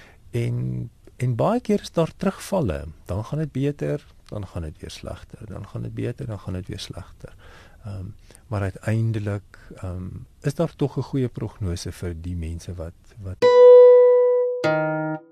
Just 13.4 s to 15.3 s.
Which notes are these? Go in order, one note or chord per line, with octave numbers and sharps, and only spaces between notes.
B4
D#3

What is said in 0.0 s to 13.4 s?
en en baie keer is daar terugvalle. Dan gaan dit beter, dan gaan dit weer slegter, dan gaan dit beter, dan gaan dit weer slegter. Ehm um, maar uiteindelik ehm um, is daar tog 'n goeie prognose vir die mense wat wat